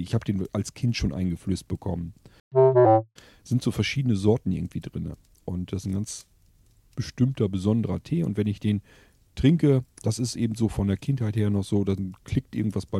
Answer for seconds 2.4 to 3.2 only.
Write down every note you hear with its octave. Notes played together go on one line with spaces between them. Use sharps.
C3
B2
A2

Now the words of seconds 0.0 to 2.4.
Ich habe den als Kind schon eingeflößt bekommen.